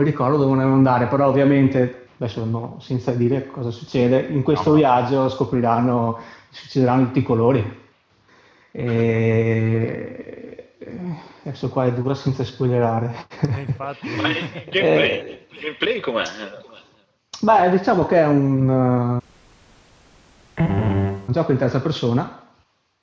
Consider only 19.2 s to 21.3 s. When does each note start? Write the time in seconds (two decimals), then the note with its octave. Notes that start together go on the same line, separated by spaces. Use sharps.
20.60 E3
20.69 G2
20.78 A2
20.87 G2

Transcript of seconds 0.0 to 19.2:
ricordo dove volevano andare, però ovviamente, adesso no, senza dire cosa succede, in questo No. viaggio scopriranno, succederanno tutti i colori. E... Adesso qua è dura senza spoilerare. E infatti, Ma il gameplay, il gameplay com'è? Beh, diciamo che è un